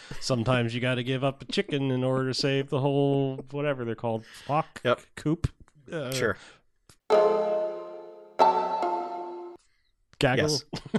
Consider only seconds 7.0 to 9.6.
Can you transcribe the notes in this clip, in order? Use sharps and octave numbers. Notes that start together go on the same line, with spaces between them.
F3 G#3 A4
F#3 E5 A5
F4